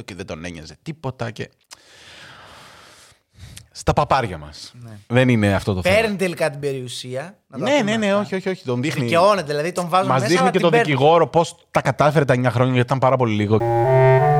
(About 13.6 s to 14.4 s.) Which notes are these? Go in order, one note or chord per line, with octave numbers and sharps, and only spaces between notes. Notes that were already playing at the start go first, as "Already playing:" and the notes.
Already playing: A#2
C3
D3